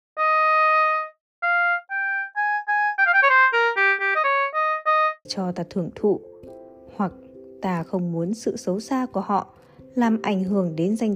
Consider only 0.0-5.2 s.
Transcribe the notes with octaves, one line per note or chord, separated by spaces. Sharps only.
D#5
F5
G5
G#5
G#5
G5
F5
G5
C#5
C5
A#4
G4
G4
D#5
C#5
D#5
D#5